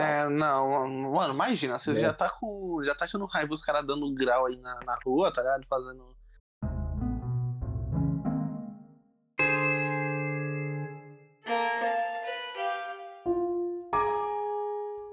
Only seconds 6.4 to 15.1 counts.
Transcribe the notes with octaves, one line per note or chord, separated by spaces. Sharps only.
F#1 D#2 C3 G#3
A1 B3
B2
B1 F2 A2
C#3 E3 G#3 C#4
D#3 G#3 A#3 C4
D3 G#4 C5
A#3 A4
F5 A5
B4
G4 F5
F4
G#4 A#5 D6